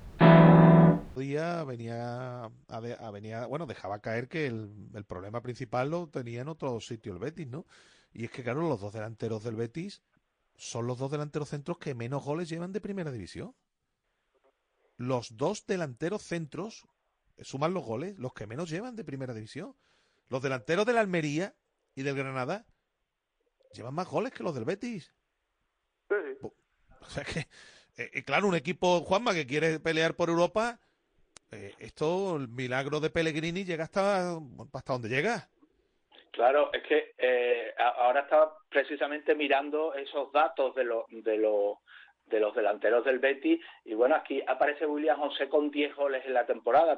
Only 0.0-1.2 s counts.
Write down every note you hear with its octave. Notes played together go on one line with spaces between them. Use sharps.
E3 F#3 A3 B3 D4 E4